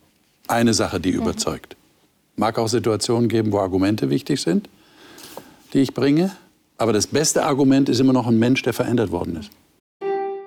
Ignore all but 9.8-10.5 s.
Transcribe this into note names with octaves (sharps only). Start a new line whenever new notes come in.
G4